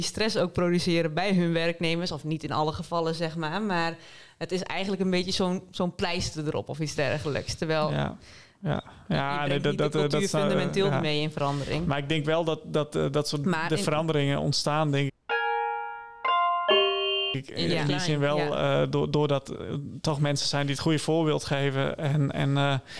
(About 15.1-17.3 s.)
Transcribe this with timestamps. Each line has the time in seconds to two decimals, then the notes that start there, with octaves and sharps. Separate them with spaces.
15.29 A#4 G#5
16.25 F5 C6
16.68 G4 D#5 C#6 F7 G7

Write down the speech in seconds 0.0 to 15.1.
stress ook produceren bij hun werknemers. Of niet in alle gevallen, zeg maar. Maar het is eigenlijk een beetje zo'n zo'n pleister erop of iets dergelijks. Terwijl ja, ja, ja, je nee, brengt dat, niet dat, de eh, cultuur dat fundamenteel ja. mee in verandering. Maar ik denk wel dat, dat, eh, dat soort Maar de in- veranderingen ontstaan, denk